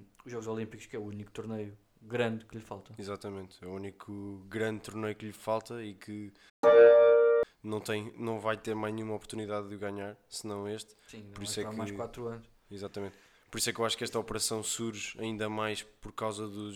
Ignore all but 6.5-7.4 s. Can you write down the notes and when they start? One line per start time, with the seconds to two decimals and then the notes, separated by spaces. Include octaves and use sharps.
6.63 A#4 D5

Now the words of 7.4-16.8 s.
não, tem, não vai ter mais nenhuma oportunidade de ganhar, senão este. Sim, Por isso é esperar mais que- 4 anos. Exatamente. Por isso é que eu acho que esta operação surge ainda mais por causa dos